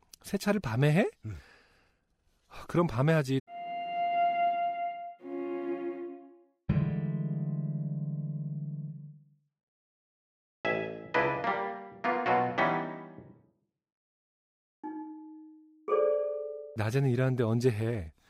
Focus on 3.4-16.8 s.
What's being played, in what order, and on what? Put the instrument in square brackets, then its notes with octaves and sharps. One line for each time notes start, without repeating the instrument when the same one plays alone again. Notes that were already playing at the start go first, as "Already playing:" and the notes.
[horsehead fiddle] F5
C#4 F4
[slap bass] D3 E3 G3 G#3
[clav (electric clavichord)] A1 E5 G#5
C#2 D4 E4 B4 D#5
G3 A#3
A#3 B3 F4
B2 F#3 F4 F#4
E3 G3 B3 C#4 D#4
[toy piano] D#4
G#4 A4 C5 D5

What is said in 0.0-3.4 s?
세차를 밤에 해? 음. 아, 그럼 밤에 하지.